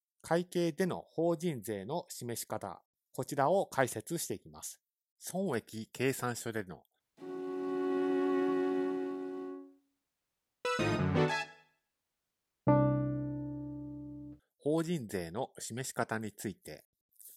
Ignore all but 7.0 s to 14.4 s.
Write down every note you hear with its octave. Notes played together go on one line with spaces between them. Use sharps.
C#4 F#4
B4 E6
G#1 A2 F3 D#4 D#6
F#2 D3
D#3 B3 D4 F#4 A4
E5 G#5 A5
C2 D4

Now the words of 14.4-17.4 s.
法人税の示し方について、